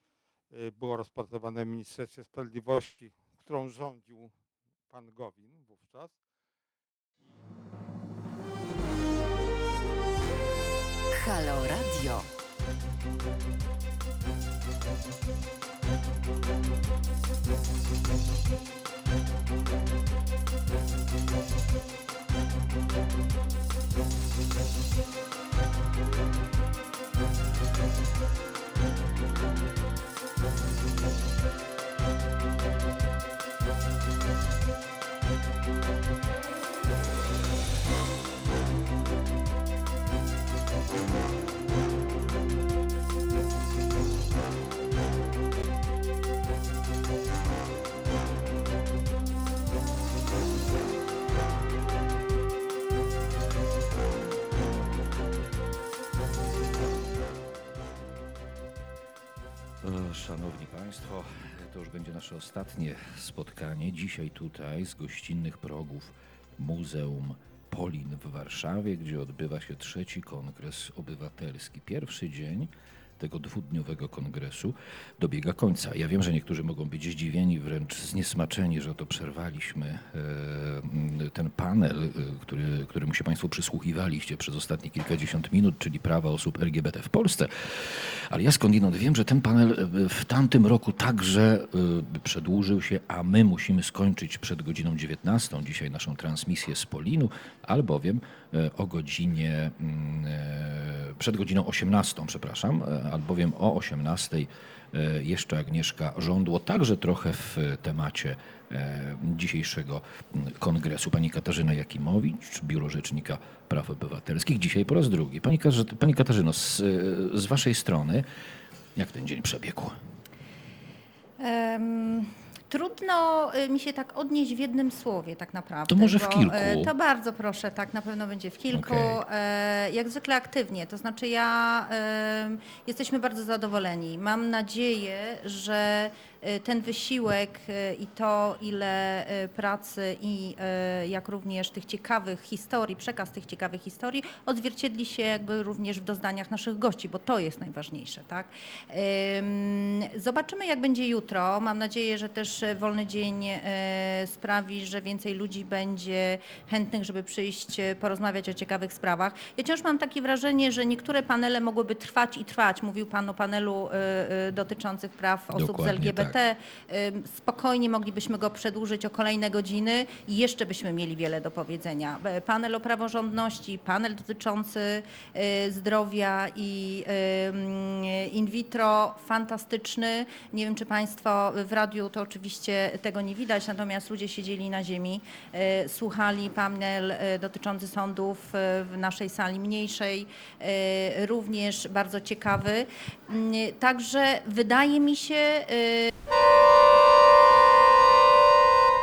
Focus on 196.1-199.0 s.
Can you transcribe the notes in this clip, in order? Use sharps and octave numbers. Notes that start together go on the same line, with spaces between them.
B4 C5 D5 A#5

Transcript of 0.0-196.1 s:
y, Było rozpatrywane w Ministerstwie Sprawiedliwości, którą rządził pan Gowin wówczas. Halo Radio. E, Państwo, to już będzie nasze ostatnie spotkanie. Dzisiaj tutaj z gościnnych progów Muzeum Polin w Warszawie, gdzie odbywa się trzeci kongres obywatelski. Pierwszy dzień tego dwudniowego kongresu dobiega końca. Ja wiem, że niektórzy mogą być zdziwieni, wręcz zniesmaczeni, że to przerwaliśmy e, ten panel, e, który, któremu się Państwo przysłuchiwaliście przez ostatnie kilkadziesiąt minut, czyli prawa osób LGBT w Polsce. Ale ja skądinąd wiem, że ten panel e, w tamtym roku także przedłużył się, a my musimy skończyć przed godziną 19 dzisiaj naszą transmisję z Polinu, albowiem o godzinie, mm, e, przed godziną 18, przepraszam, e, albowiem o 18 e, jeszcze Agnieszka Żądło, także trochę w temacie e, dzisiejszego mm, kongresu. Pani Katarzyna Jakimowicz, Biuro Rzecznika Praw Obywatelskich, dzisiaj po raz drugi. Pani, Pani Katarzyno, z, e, z Waszej strony, jak ten dzień przebiegł? Em, Trudno y, mi się tak odnieść w jednym słowie tak naprawdę. To może w kilku. e, To bardzo proszę, tak na pewno będzie w kilku. Okej. E, Jak zwykle aktywnie, to znaczy ja jesteśmy bardzo zadowoleni. Mam nadzieję, że ten wysiłek e, i to ile e, pracy i jak również tych ciekawych historii, przekaz tych ciekawych historii odzwierciedli się jakby również w doznaniach naszych gości, bo to jest najważniejsze, tak? Ym, Zobaczymy, jak będzie jutro. Mam nadzieję, że też wolny dzień sprawi, że więcej ludzi będzie chętnych, żeby przyjść, porozmawiać o ciekawych sprawach. Ja wciąż mam takie wrażenie, że niektóre panele mogłyby trwać i trwać. Mówił Pan o panelu dotyczących praw osób z Dokładnie LGBT. Ym, Spokojnie moglibyśmy go przedłużyć o kolejne godziny i jeszcze byśmy mieli wiele do powiedzenia. E, Panel o praworządności, panel dotyczący e, zdrowia i in vitro, fantastyczny. Nie wiem, czy Państwo w radiu to oczywiście tego nie widać, natomiast ludzie siedzieli na ziemi, e, słuchali panel e, dotyczący sądów w naszej sali mniejszej, również bardzo ciekawy. Mm, Także wydaje mi się,